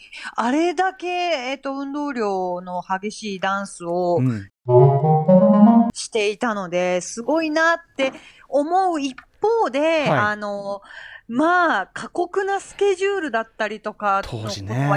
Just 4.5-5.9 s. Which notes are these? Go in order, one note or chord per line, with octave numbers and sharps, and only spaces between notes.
B2
C#3
D#3
F#3
G#3
G#3
A#3